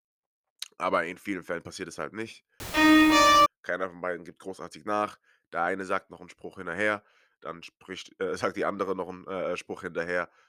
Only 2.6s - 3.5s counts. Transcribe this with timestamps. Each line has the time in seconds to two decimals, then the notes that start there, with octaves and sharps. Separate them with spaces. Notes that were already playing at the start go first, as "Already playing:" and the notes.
2.74 D#4
3.12 D5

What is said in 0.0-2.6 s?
Aber in vielen Fällen passiert es halt nicht.